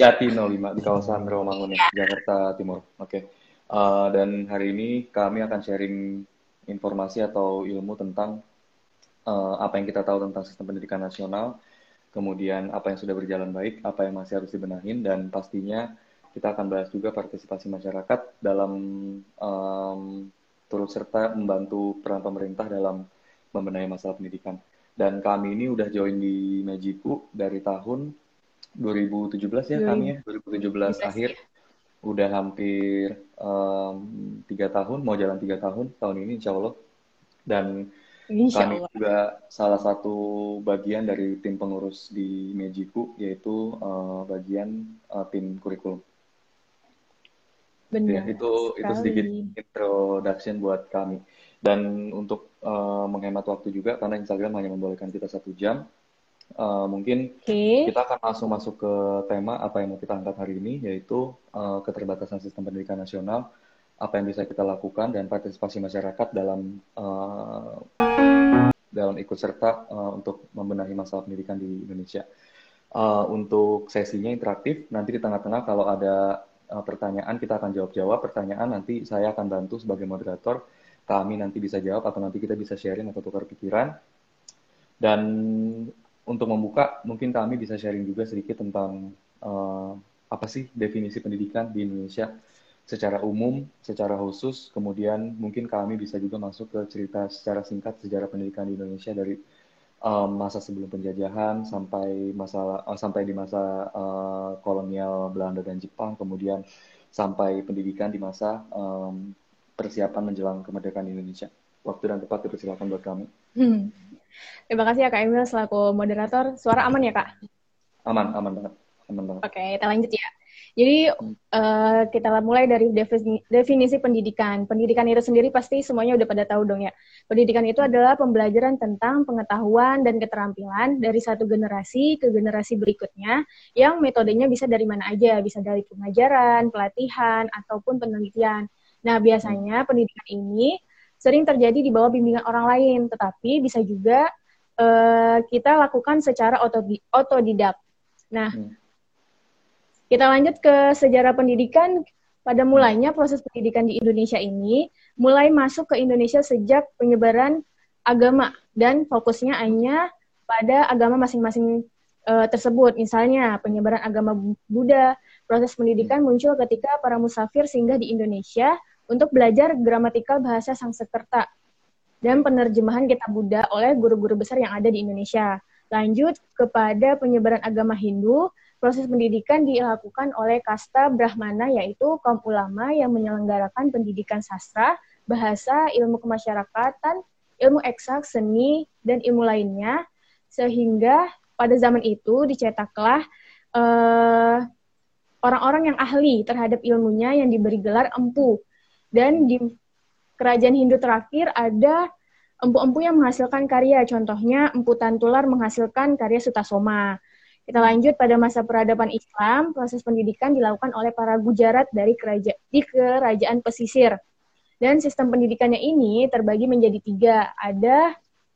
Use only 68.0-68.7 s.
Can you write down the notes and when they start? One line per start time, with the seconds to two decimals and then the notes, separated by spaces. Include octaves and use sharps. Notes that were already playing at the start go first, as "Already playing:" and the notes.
Already playing: A#3 F#5 G#5
68.18 C#4
68.52 B2